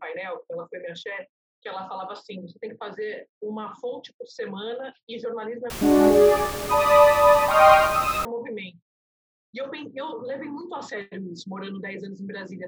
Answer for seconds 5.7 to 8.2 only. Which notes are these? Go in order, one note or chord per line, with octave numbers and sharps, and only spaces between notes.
G#3 D4 F#4
G#4 D5
D5 A5 B5 D#6
D#5 G5 C6 C#6 D#6 F6
D#6 E6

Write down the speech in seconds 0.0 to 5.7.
painel, que ela foi minha chefe, que ela falava assim: você tem que fazer uma fonte por semana e jornalismo é